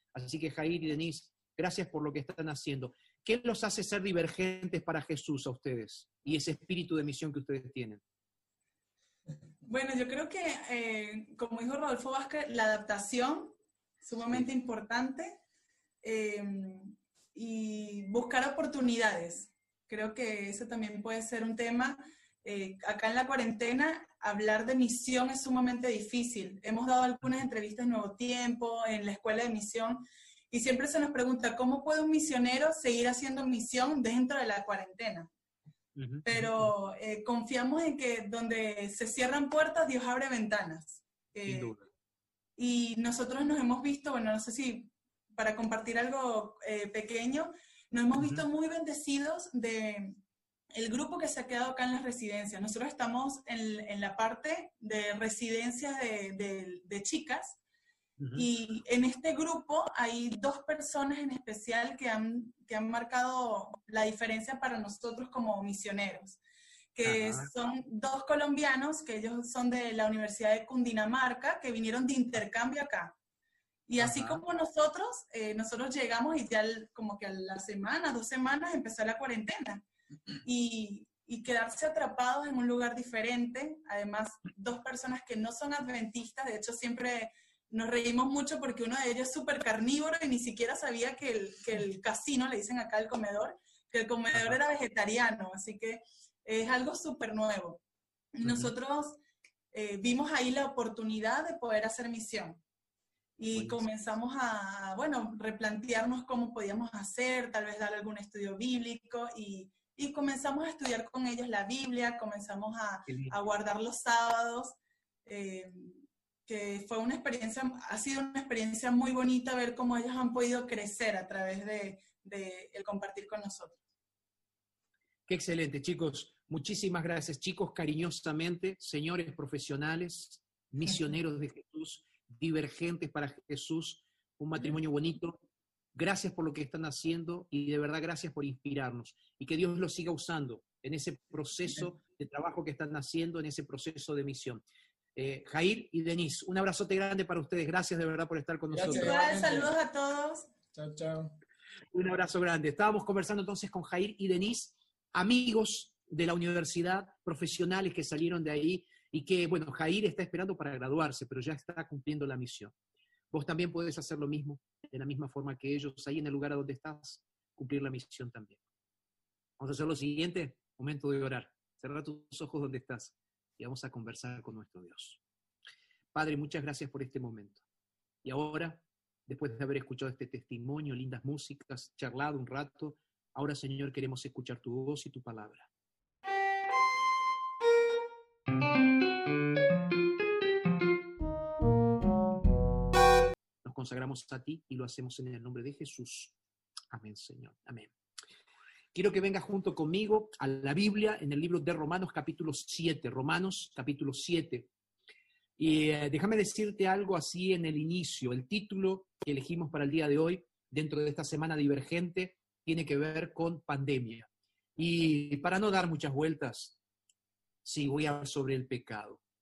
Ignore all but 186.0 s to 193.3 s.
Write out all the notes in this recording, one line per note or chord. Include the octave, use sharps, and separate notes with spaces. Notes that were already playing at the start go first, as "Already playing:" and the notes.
G4
C6
A#4
C3
D4
C4
F#4
D3
C#5
F3
F4
G#4
G4
F3
F4
D3 D#4
A#2 A#3
D3 F#3 G#3
F#1 B2 F3
F#4 B4 G5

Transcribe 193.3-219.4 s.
Nos consagramos a ti y lo hacemos en el nombre de Jesús. Amén, Señor. Amén. Quiero que venga junto conmigo a la Biblia en el libro de Romanos capítulo 7. Romanos capítulo 7. Y eh, déjame decirte algo así en el inicio. El título que elegimos para el día de hoy, dentro de esta semana divergente, tiene que ver con pandemia. Y para no dar muchas vueltas, sí, voy a hablar sobre el pecado.